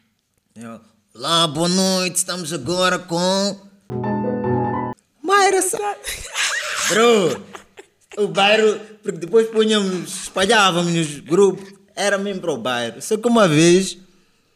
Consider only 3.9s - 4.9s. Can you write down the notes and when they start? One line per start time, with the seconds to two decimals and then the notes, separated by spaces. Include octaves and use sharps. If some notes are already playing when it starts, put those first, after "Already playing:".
Already playing: B2 G#3
4.03 G#3 A5
4.24 B3
4.44 B2 A5
4.53 G#5
4.64 B2 A5
4.73 B5